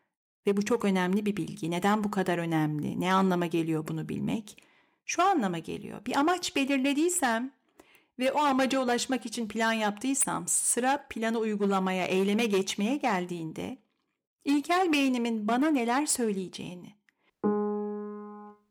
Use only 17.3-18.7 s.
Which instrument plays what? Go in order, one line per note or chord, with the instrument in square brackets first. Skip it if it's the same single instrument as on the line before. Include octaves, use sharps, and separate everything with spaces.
[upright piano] G#3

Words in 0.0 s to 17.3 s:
ve bu çok önemli bir bilgi. Neden bu kadar önemli? Ne anlama geliyor bunu bilmek? Şu anlama geliyor. Bir amaç belirlediysem ve o amaca ulaşmak için plan yaptıysam sıra planı uygulamaya, eyleme geçmeye geldiğinde ilkel beynimin bana neler söyleyeceğini,